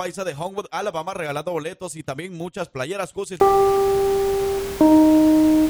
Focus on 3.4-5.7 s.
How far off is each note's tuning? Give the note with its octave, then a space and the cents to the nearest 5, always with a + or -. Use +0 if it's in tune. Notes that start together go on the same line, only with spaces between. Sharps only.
G4 +5
D#4 +0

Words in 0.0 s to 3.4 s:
Paisa de Homewood, Alabama, regalando boletos y también muchas playeras, courses,